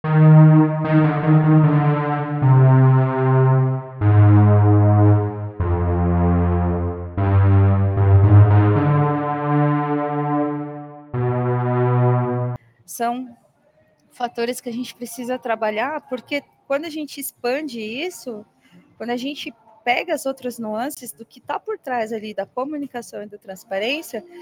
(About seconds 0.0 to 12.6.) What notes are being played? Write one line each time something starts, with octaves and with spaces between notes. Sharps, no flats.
D#3
D#3
D3
D#3
D#3
D3
C3
G#2
F2
G2
G2
G#2
G#2
D3
B2